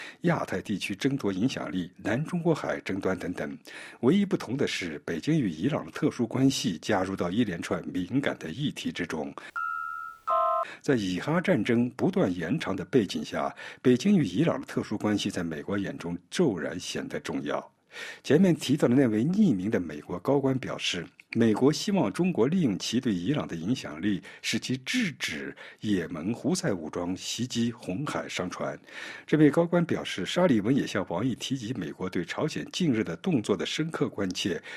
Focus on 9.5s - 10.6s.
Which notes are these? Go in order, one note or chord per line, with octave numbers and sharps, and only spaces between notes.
E6 F6
E5 F5 C6 D#6 E6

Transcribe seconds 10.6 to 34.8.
在以哈战争不断延长的背景下，北京与伊朗的特殊关系在美国眼中骤然显得重要。前面提到的那位匿名的美国高官表示，美国希望中国利用其对伊朗的影响力，使其制止也门胡塞武装袭击红海商船。这位高官表示，沙利文也向王毅提及美国对朝鲜近日的动作的深刻关切，